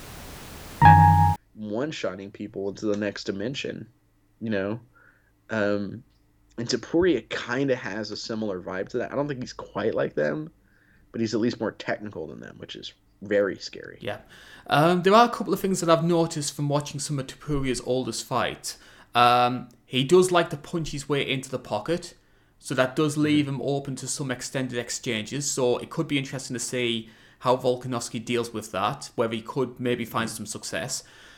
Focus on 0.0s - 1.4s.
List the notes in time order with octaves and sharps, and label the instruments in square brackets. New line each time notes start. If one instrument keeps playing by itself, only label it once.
[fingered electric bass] F#2 D#3 E3 [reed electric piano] G#5 A#5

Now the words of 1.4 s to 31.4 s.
one shotting people into the next dimension, you know. Um, and Topuria kind of has a similar vibe to that. I don't think he's quite like them, but he's at least more technical than them, which is very scary. Yeah. Um, there are a couple of things that I've noticed from watching some of Topuria's oldest fights. Um, he does like to punch his way into the pocket, so that does leave mm-hmm. him open to some extended exchanges. So it could be interesting to see how Volkanovski deals with that, whether he could maybe find some success.